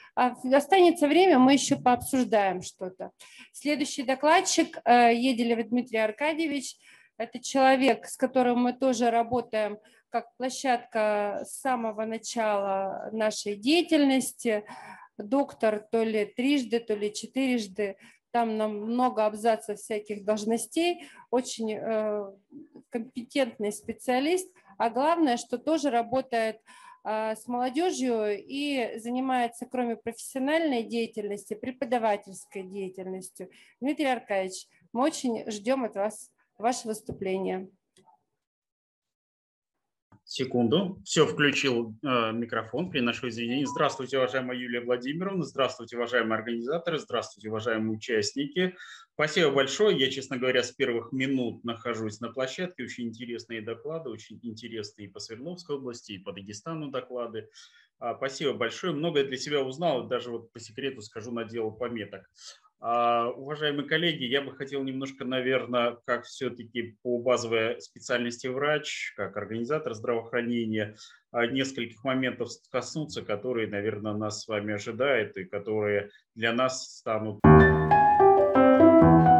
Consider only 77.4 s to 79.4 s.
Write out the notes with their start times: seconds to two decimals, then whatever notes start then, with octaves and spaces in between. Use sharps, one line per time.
77.44 D#2
77.60 A6
77.91 G#5
78.19 G4
78.37 D5
78.55 C4
78.80 E4
79.02 E2
79.26 F#5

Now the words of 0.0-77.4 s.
А, останется время, мы еще пообсуждаем что-то. Следующий докладчик э, Еделев Дмитрий Аркадьевич. Это человек, с которым мы тоже работаем как площадка с самого начала нашей деятельности. Доктор то ли трижды, то ли четырежды там нам много абзацев всяких должностей, очень э, компетентный специалист, а главное, что тоже работает э, с молодежью и занимается, кроме профессиональной деятельности, преподавательской деятельностью. Дмитрий Аркадьевич, мы очень ждем от вас ваше выступление. Секунду. Все, включил э, микрофон, приношу извинения. Здравствуйте, уважаемая Юлия Владимировна. Здравствуйте, уважаемые организаторы. Здравствуйте, уважаемые участники. Спасибо большое. Я, честно говоря, с первых минут нахожусь на площадке. Очень интересные доклады, очень интересные и по Свердловской области, и по Дагестану доклады. А, спасибо большое. Многое для себя узнал, даже вот по секрету скажу, наделал пометок. А, уважаемые коллеги, я бы хотел немножко, наверное, как все-таки по базовой специальности врач, как организатор здравоохранения, а, нескольких моментов коснуться, которые, наверное, нас с вами ожидают и которые для нас станут